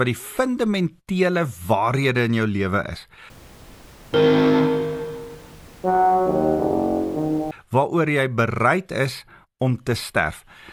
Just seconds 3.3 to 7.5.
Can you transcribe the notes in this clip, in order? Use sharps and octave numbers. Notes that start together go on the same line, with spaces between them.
D#3 C4 A#4
F#3
D#2
F#1
D#3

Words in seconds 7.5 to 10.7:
waaroor jy bereid is om te sterf,